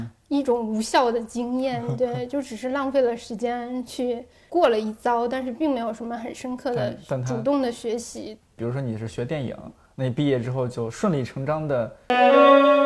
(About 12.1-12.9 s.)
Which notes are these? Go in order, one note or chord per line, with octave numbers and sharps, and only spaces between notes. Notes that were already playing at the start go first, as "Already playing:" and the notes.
Already playing: B3
C#5
C#4 D5
C#5
D5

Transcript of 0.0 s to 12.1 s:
一种无效的经验， 对，就只是浪费了时间去过了一遭，但是并没有什么很深刻的主动的学习。比如说你是学电影，那你毕业之后就顺理成章的